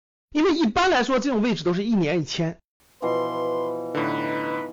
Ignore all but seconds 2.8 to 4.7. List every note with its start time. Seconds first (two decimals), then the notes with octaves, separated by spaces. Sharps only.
3.02 B2 E3 F3 B4 C6
3.95 A2 D3 D#4 B4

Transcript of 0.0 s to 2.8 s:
因为一般来说这种位置都是一年一签，